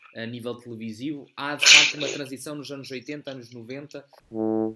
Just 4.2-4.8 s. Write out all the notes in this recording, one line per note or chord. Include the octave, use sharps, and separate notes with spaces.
A2